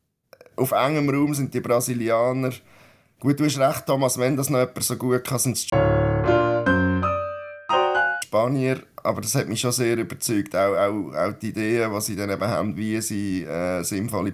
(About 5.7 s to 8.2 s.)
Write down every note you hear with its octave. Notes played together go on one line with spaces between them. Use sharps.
D1 C#5 F5
A#2 D4 F4
F#2 C5 G6
D5 D#6 E6
F#4 C5 D5 G5 A#5 D#6
F5 G#5 F#6